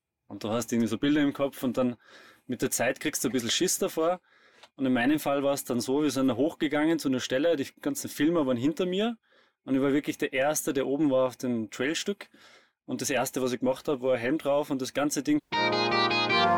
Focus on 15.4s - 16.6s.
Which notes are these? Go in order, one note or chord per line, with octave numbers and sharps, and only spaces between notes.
A#2 F3 G#3 D#4 A#4
G#4
G4
G#4
G2 F3 A#3 F4 G4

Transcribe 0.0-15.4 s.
Und du hast irgendwie so Bilder im Kopf und dann mit der Zeit kriegst du ein bisschen Schiss davor. Und in meinem Fall war es dann so, wir sind hochgegangen zu einer Stelle, die ganzen Filme waren hinter mir und ich war wirklich der Erste, der oben war auf dem Trailstück. Und das Erste, was ich gemacht habe, war ein Helm drauf und das ganze Ding